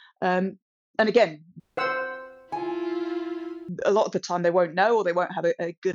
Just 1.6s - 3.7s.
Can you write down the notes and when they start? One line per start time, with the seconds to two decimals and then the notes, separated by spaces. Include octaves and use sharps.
1.77 C5 F#5 E6
2.52 E4 F4 G#5